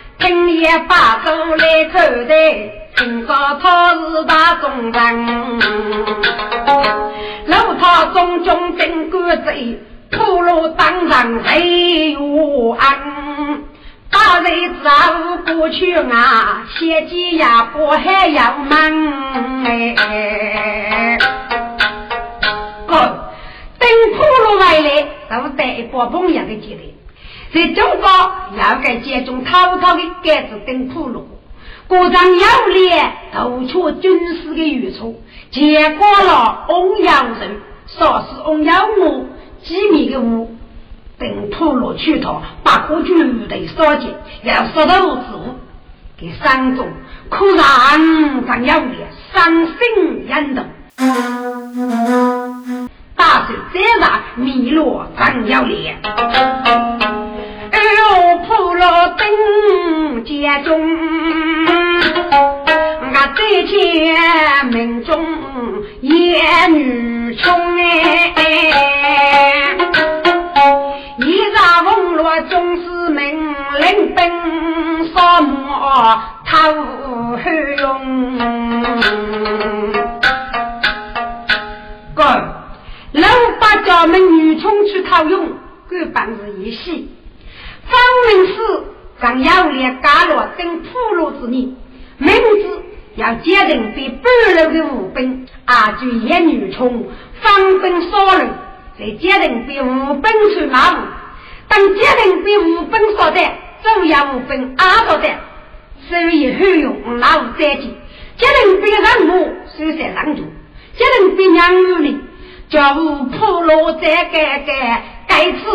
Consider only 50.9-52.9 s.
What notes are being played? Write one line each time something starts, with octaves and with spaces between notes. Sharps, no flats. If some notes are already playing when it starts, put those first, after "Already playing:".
C4
B3
B3
A#3
B3
B3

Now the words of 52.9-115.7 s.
大水再大，迷落张要脸。哎呦，破了灯家中，我在前门中也女穷哎。一朝风落总是命，临奔扫墓偷后用。哥，老八家门女冲去讨用，各办是一喜。方明寺让要列加罗等铺路之年，名字要接定被半路的武兵，啊就一女冲方奔杀人。在家人被五本出马虎，当家人被五本所带，主要五本阿多的，所以后用老再见。家人被人母手在上住，家人被娘有呢，叫我破落在改改，该次